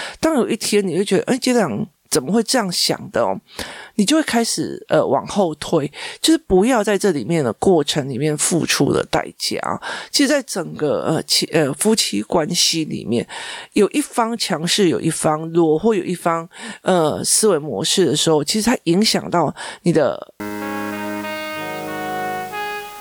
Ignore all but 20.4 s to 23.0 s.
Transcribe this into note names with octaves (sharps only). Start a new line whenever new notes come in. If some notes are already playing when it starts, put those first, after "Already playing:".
Already playing: G#2 G#3
C#4
D#4
D#4
G#2 D#3 F#3
F#4
G#4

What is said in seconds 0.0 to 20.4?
当有一天你会觉得，哎，家长怎么会这样想的哦？你就会开始呃往后退，就是不要在这里面的过程里面付出的代价啊。其实，在整个呃妻呃夫妻关系里面，有一方强势，有一方弱，或有一方呃思维模式的时候，其实它影响到你的。